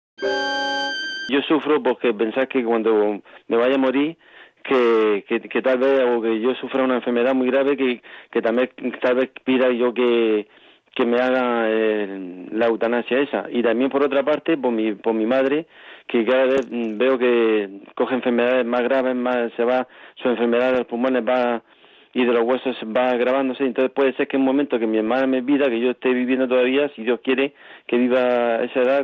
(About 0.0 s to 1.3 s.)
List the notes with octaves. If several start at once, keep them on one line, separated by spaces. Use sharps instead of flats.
C#4 G4 C5 D5 G6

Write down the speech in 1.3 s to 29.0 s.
yo sufro porque pensar que cuando me vaya a morir que, que, tal vez o que yo sufra una enfermedad muy grave que, que también tal vez pida yo que, que me haga eh, la eutanasia esa. Y también por otra parte por mi por mi madre que cada vez veo que coge enfermedades más graves más se va su enfermedad de los pulmones va y de los huesos va agravándose, entonces puede ser que en un momento que mi hermana me vida, que yo esté viviendo todavía, si Dios quiere que viva esa edad,